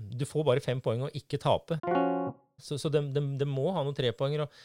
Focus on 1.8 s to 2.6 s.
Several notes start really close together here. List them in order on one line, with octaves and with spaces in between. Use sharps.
F4 F3 F#4 C#4